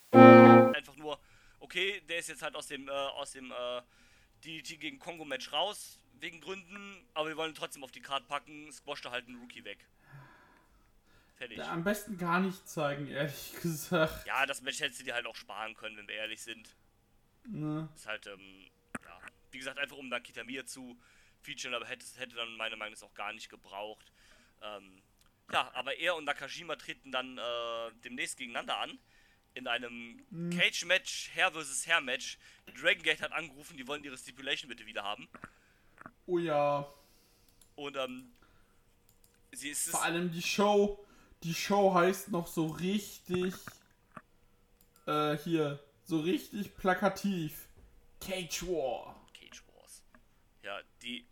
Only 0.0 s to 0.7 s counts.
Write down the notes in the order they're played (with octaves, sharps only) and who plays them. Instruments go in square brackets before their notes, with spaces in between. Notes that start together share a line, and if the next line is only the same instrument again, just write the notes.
[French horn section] A#2 [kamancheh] C4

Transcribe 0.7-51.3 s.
einfach nur, okay, der ist jetzt halt aus dem, äh, aus dem, äh, DDT gegen Kongo Match raus, wegen Gründen, aber wir wollen ihn trotzdem auf die Karte packen, squashte halt einen Rookie weg. Fertig. Ja, am besten gar nicht zeigen, ehrlich gesagt. Ja, das Match hättest du dir halt auch sparen können, wenn wir ehrlich sind. Ne? Ist halt, ähm, ja, wie gesagt, einfach um dann Kitamiya zu featuren, aber hätte, hätte dann meiner Meinung nach auch gar nicht gebraucht. Ähm, ja, aber er und Nakajima treten dann äh, demnächst gegeneinander an. In einem Cage-Match, Hair vs. Hair-Match. Dragon Gate hat angerufen, die wollen ihre Stipulation bitte wieder haben. Oh ja. Und ähm, sie ist. Vor allem die Show. Die Show heißt noch so richtig. Äh, hier. So richtig plakativ. Cage War. Cage Wars. Ja, die